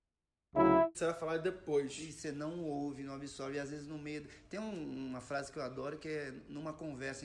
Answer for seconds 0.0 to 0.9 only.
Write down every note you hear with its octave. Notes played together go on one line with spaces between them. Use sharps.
D2 C#3 F#3 E4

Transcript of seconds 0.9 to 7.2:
você vai falar depois. E você não ouve, não absorve, e às vezes no meio. Tem um- uma frase que eu adoro que é numa conversa